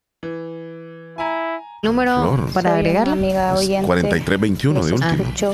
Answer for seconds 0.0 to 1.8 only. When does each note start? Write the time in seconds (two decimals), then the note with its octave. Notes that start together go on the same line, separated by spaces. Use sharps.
0.23 E3
1.18 E4 G#5 A#5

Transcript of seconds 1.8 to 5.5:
número Flor. para una amiga oyente. 4321 de último. escucho